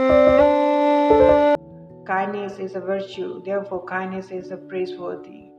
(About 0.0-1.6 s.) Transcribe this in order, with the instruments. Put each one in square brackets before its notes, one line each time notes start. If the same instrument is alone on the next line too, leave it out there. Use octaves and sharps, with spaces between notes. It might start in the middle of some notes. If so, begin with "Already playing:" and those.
Already playing: [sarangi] C4
[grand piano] D5
D5
[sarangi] D4 [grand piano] C5
[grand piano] A4
C5
D5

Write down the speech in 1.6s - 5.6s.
Kindness is a virtue, therefore, kindness is a praiseworthy.